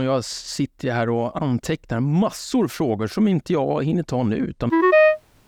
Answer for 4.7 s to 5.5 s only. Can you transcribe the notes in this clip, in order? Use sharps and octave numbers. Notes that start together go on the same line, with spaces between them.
E4
F#4
D#5